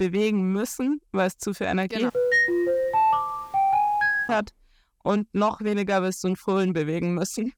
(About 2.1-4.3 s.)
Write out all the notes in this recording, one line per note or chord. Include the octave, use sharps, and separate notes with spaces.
B4
A#6
F4
C5
A5
D6
G5
G#5
G#6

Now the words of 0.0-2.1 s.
bewegen müssen, weil es zu viel Energie Genau.